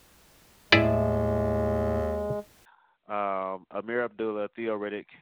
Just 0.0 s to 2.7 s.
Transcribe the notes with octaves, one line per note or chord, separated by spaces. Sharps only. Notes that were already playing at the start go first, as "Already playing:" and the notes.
D#2 A2 G#3 E4 G#4 D5 E5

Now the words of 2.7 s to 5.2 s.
Um, Ameer Abdullah, Theo Riddick,